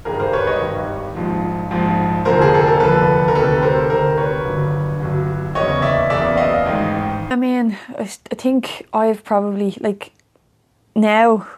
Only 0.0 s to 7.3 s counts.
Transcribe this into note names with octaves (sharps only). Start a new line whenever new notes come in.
G#1 G2 D#3 G3 G#4 A#4
A#4 C5
B4 C#5
C#5 D#5
G#1 G2 D#3 G3
A#1 G#2 F3
A#1 G#2 F3
F1 D#2 D3 F3 A#4 C5
G#4
A4
A#4
F1 D#2 D3 F3 A4 B4
A#4
D2 C3 D#3 A4 B4
A#4 C5
D2 C3 D#3 A#4 C5
B4 C#5
G1 G2 D3 F#3
G1 G2 D3 F#3
F#1 E2 C#3 C#5 D#5
D5 E5
F#1 E2 C#3 D5 E5
D#5 F5
A1 G#2 D#3